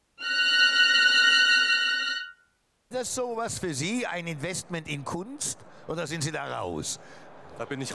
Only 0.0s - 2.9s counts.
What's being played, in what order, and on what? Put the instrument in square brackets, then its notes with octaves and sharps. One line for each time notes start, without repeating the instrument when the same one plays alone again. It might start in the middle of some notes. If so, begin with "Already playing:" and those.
[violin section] F6 F#6 A#6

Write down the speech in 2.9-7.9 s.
das so was für Sie, ein Investment in Kunst? Oder sind Sie da raus? Da bin ich